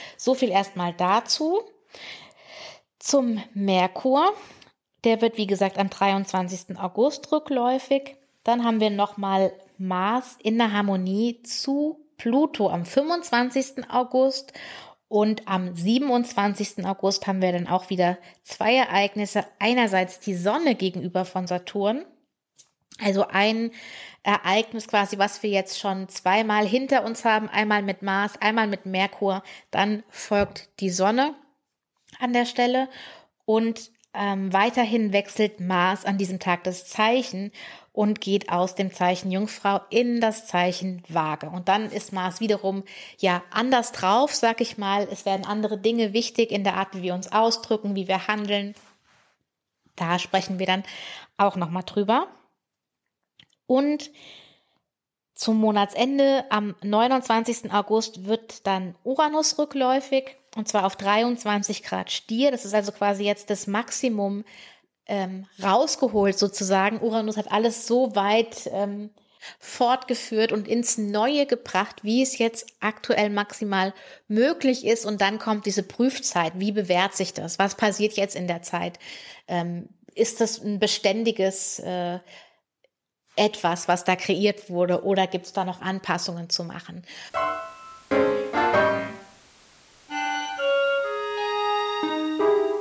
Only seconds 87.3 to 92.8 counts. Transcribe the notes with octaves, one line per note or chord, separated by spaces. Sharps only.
E5 F#5 C6 E6
D3 G#3 C4 C#4
A#3 D4 F4 F#5 A5
A1 G3 D#5 G5 C#6
D4 G5 F#6
C#5 F6
G#4 A#5
G#5
D#4
E4 G4 G#4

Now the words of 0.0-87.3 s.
so viel erstmal dazu zum Merkur. Der wird, wie gesagt, am 23. August rückläufig. Dann haben wir nochmal Mars in der Harmonie zu Pluto am 25. August. Und am 27. August haben wir dann auch wieder zwei Ereignisse. Einerseits die Sonne gegenüber von Saturn. Also ein Ereignis quasi, was wir jetzt schon zweimal hinter uns haben. Einmal mit Mars, einmal mit Merkur. Dann folgt die Sonne an der Stelle und ähm, weiterhin wechselt Mars an diesem Tag das Zeichen und geht aus dem Zeichen Jungfrau in das Zeichen Waage. Und dann ist Mars wiederum ja anders drauf, sag ich mal. Es werden andere Dinge wichtig in der Art, wie wir uns ausdrücken, wie wir handeln. Da sprechen wir dann auch nochmal drüber. Und zum Monatsende am 29. August wird dann Uranus rückläufig. Und zwar auf 23 Grad Stier. Das ist also quasi jetzt das Maximum ähm, rausgeholt sozusagen. Uranus hat alles so weit ähm, fortgeführt und ins Neue gebracht, wie es jetzt aktuell maximal möglich ist. Und dann kommt diese Prüfzeit. Wie bewährt sich das? Was passiert jetzt in der Zeit? Ähm, ist das ein beständiges äh, etwas, was da kreiert wurde, oder gibt es da noch Anpassungen zu machen?